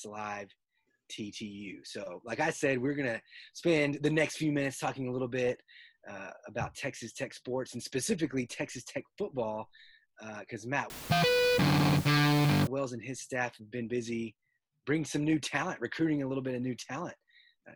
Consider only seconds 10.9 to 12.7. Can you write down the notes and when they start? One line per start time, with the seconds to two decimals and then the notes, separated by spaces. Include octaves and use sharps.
11.11 E3 F5
11.24 B4
11.59 F#2 D3
12.06 D3
12.45 G2 D3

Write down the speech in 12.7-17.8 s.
Wells and his staff have been busy bringing some new talent, recruiting a little bit of new talent uh,